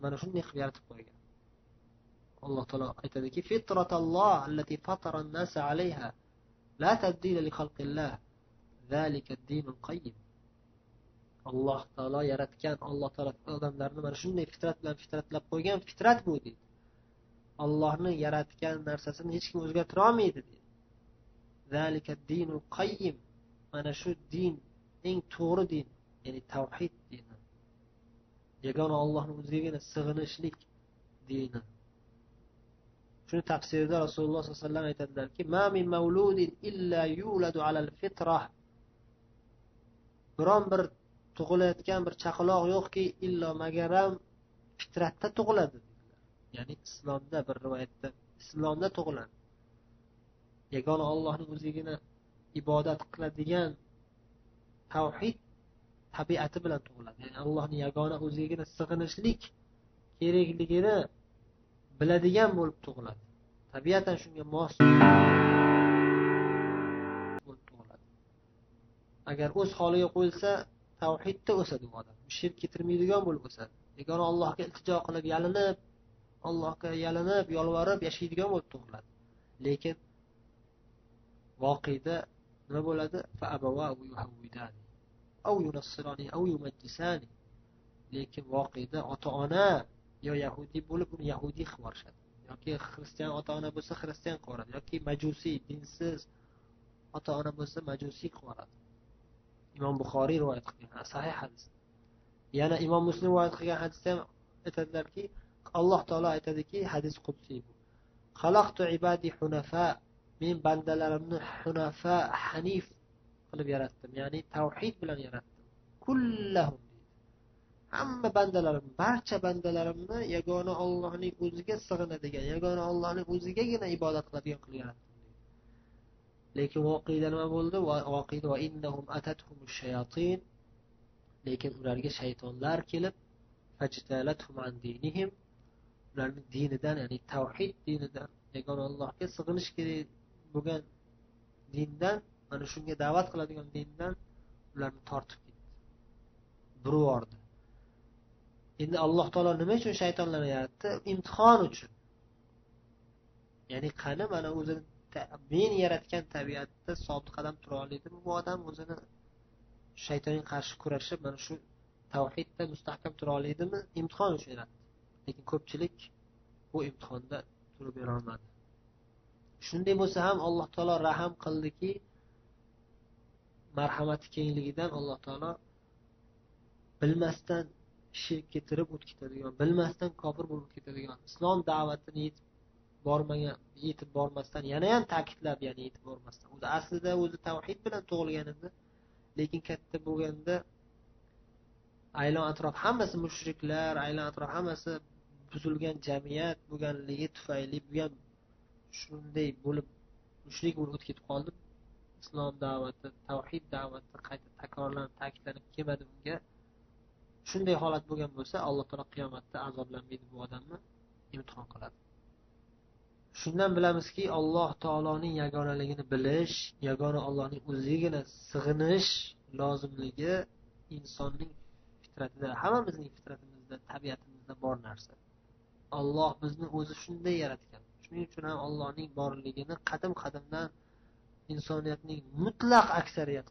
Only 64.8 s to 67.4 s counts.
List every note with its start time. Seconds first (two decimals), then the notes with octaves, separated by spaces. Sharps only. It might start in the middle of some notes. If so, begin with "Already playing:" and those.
Already playing: B2 D3
65.01 G2